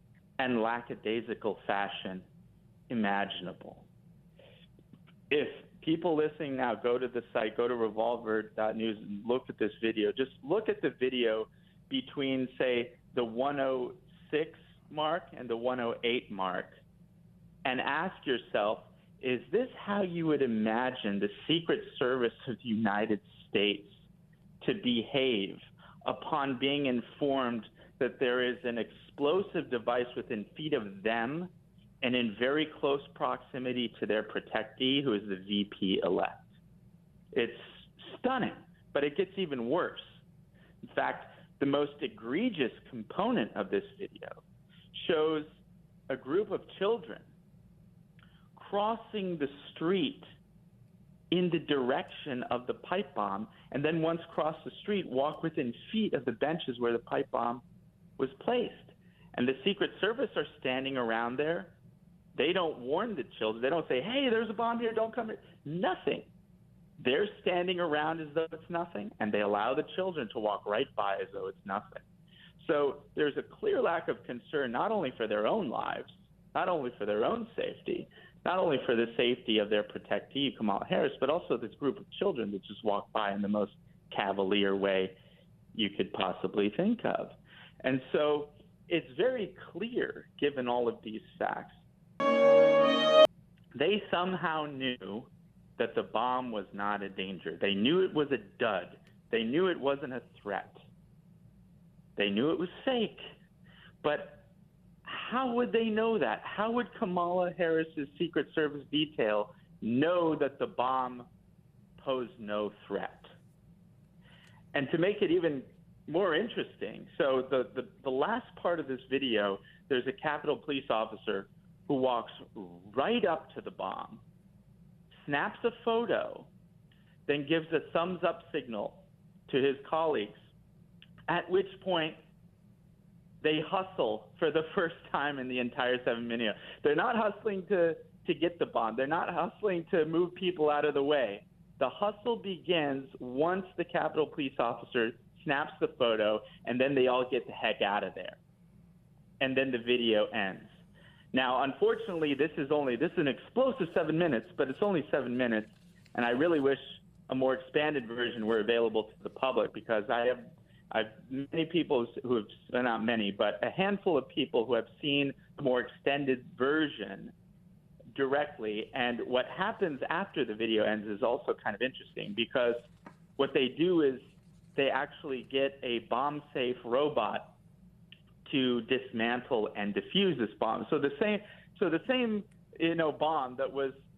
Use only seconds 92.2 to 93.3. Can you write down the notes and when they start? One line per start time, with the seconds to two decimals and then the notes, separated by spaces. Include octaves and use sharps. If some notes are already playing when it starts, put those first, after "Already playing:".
Already playing: D#3 A#3 C#4 C#5
92.82 D#3 C#4 D#5